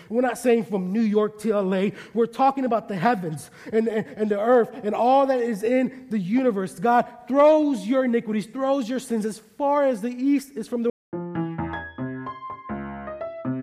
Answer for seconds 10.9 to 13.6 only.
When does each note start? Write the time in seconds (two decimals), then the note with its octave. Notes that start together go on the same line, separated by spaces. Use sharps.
11.13 F3
11.35 E3
11.58 E2
11.73 G#6
11.98 C3
12.26 C6
12.50 C6
12.69 C#2
13.07 D#5
13.21 E5
13.45 C3